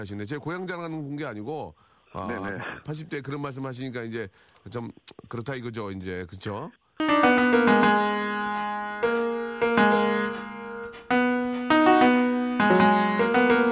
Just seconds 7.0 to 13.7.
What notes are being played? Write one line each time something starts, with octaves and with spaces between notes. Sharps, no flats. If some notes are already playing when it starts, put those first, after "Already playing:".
Already playing: D#4
D4
B3
B3
A#3
G#3
G#3
A#3
A#3
G#3
A#3
B3
D#4
F#4
B3
G#3
F#3
G#3
A#3
B3
A#3